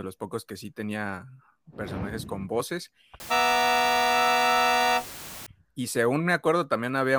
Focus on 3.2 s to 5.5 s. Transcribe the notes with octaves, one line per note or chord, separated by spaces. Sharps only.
B3 E5 A#5 D6 E6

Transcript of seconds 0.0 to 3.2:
los pocos que sí tenía personajes con voces.